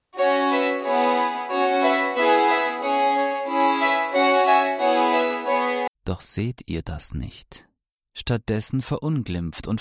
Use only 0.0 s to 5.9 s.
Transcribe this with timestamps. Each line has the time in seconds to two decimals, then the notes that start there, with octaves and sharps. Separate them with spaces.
0.18 C#4 F#4 C#5
0.51 B4 E5
0.84 B3 E4 G#4 C#5
1.50 C#4 F#4 C#5
1.83 B4 E5
2.16 B3 E4 G#4 B4 E5
2.49 B4 E5
2.82 C#4 G#4 C#5 F#5
3.15 C#5
3.47 C#4 E4 G#4
3.81 B4 E5
4.14 C#4 F#4 C#5 F#5
4.47 E5 G#5
4.80 B3 E4 G#4 C#5 F#5
5.12 B4 E5
5.45 B3 G#4 C#5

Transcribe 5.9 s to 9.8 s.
doch seht ihr das nicht. Stattdessen verunglimpft und